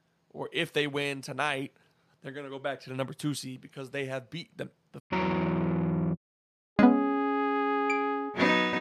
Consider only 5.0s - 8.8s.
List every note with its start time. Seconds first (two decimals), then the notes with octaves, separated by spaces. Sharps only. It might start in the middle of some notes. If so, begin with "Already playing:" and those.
5.12 E2 E3 F#3 A#5
6.79 G#3 B3 C#4 G#4
7.90 D7
8.34 F#3 B3 D#4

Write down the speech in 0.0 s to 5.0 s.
or if they win tonight, they're gonna go back to the number two seed because they have beat the the